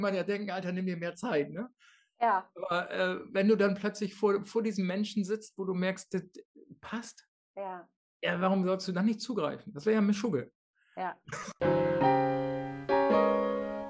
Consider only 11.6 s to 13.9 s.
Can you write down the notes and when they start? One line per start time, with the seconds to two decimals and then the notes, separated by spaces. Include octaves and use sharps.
11.61 G1 E3 F#3 C5
12.01 C#3 G4 G5 A#5
12.89 C#4 G4 G#5 A#5
13.10 G#3 A#4 B4 D#5 C#6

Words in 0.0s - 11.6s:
man ja denken, Alter, nimm dir mehr Zeit, ne? Ja. Aber äh, wenn du dann plötzlich vor, vor diesem Menschen sitzt, wo du merkst, das passt. Ja. Ja, warum sollst du dann nicht zugreifen? Das wäre ja Mischugge. Ja.